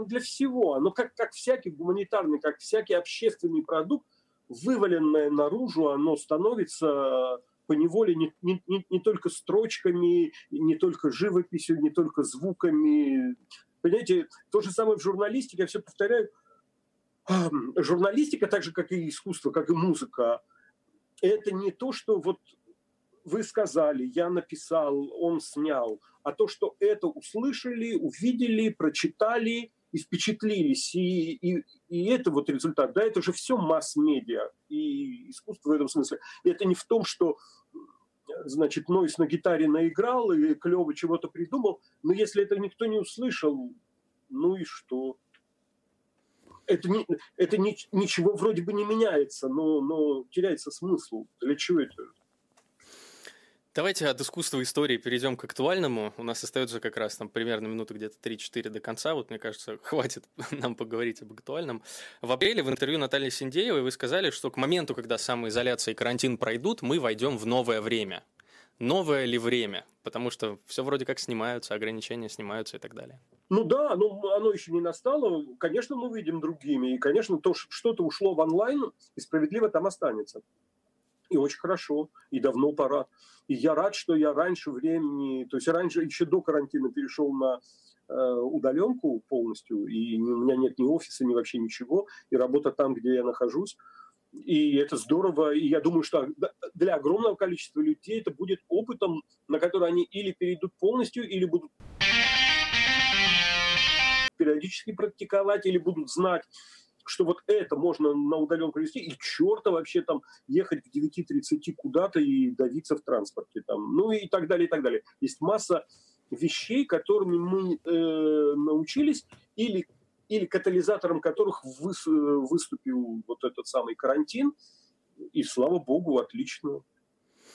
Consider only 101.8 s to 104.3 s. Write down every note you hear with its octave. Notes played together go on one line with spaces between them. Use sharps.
G3
A#3
C4
C4
D#4
A#3
C4
C4
G3
F3
C4
D#4
C4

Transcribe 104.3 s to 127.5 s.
периодически практиковать, или будут знать, что вот это можно на удаленку вести, и черта вообще там ехать в 9.30 куда-то и давиться в транспорте там, ну и так далее, и так далее. Есть масса вещей, которыми мы э, научились, или, или катализатором которых выс, выступил вот этот самый карантин, и слава богу, отлично.